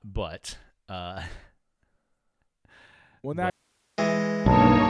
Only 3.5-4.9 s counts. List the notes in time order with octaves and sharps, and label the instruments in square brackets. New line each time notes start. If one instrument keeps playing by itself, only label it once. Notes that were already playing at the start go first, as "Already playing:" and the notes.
[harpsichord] E3 G#3
[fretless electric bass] B1 [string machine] G2 A#3 C#5 [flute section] D#4 A5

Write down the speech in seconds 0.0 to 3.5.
but uh, Well, now